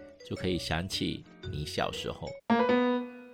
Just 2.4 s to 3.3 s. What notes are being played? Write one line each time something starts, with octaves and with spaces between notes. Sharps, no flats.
A#3
B4
B3